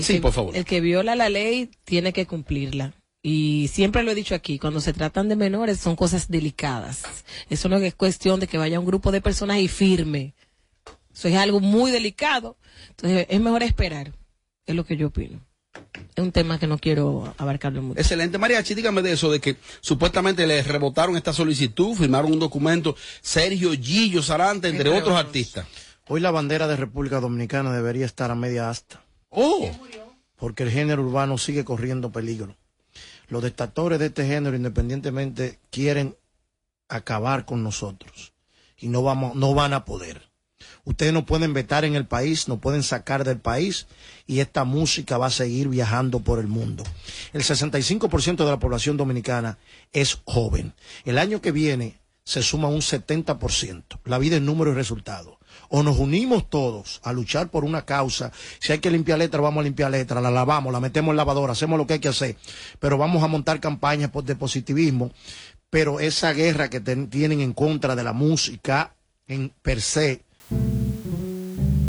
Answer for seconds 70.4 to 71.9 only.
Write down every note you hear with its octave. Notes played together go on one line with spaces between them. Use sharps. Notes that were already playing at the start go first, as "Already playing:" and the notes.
C2 A#2 A3
F#3
F3
F#3
D2 C3 G3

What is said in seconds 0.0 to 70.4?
El Sí, que, por favor. El que viola la ley tiene que cumplirla. Y siempre lo he dicho aquí, cuando se tratan de menores son cosas delicadas. Eso no es cuestión de que vaya un grupo de personas y firme. Eso es algo muy delicado. Entonces es mejor esperar. Es lo que yo opino. Es un tema que no quiero abarcarlo mucho. Excelente, Mariachi, dígame de eso, de que supuestamente le rebotaron esta solicitud, firmaron un documento, Sergio Gillo Sarante, entre, Entre otros, otros. artistas. Hoy la bandera de República Dominicana debería estar a media asta, Oh, porque el género urbano sigue corriendo peligro. Los dictadores de este género, independientemente, quieren acabar con nosotros y no vamos, no van a poder. Ustedes no pueden vetar en el país, no pueden sacar del país y esta música va a seguir viajando por el mundo. El 65% de la población dominicana es joven. El año que viene se suma un 70%. La vida es número y resultado. O nos unimos todos a luchar por una causa. Si hay que limpiar letra, vamos a limpiar letra, la lavamos, la metemos en lavadora, hacemos lo que hay que hacer. Pero vamos a montar campañas de positivismo. Pero esa guerra que tienen en contra de la música en per se